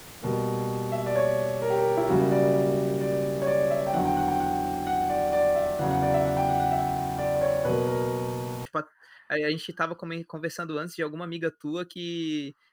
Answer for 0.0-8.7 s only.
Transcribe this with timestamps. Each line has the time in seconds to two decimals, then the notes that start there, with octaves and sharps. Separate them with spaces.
0.22 B2 G3 A#3
0.92 E5
1.06 D5
1.16 C#5
1.62 A#4
1.70 G4
1.78 A#4
1.97 E4
2.08 F#2 C#3 G3 A#3 F#4
2.31 D5
3.01 D5
3.42 C#5
3.47 D5
3.70 E5
3.87 G5
3.94 E2 D3 F#3 F#5
4.05 G5
4.17 F#5
4.28 G5
4.40 F#5
4.87 F#5
5.09 D5
5.33 D5
5.56 E5
5.79 E2 C#3 F#3 F#5
5.91 F#5
6.02 D5
6.14 E5
6.25 F#5
6.37 G5
6.49 F#5
6.60 F#5
6.72 E5
7.18 D5
7.35 D5
7.41 C#5
7.64 B2 F#3 A#3 B4
7.87 A#4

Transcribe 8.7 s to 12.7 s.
Tipo, a, a gente tava conversando antes de alguma amiga tua que